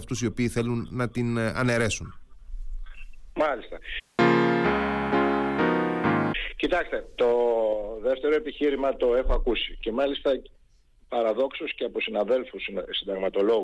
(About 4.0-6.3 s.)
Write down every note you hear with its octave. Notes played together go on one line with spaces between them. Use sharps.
C#3 F3 A#3 F4
C#2 C#3 G#3
C#2 C#3 G#3 C#4 F4
F3 B3 D#4 F#4 A#4
G#2 D#3 A#3 C#4 F4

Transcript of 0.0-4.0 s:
αυτούς οι οποίοι θέλουν να την αναιρέσουν. Μάλιστα.